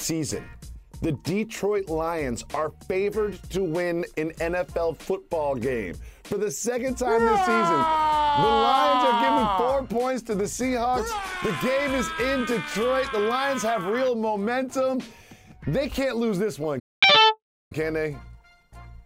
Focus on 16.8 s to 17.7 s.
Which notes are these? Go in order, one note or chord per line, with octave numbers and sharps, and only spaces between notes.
G5
D5
A4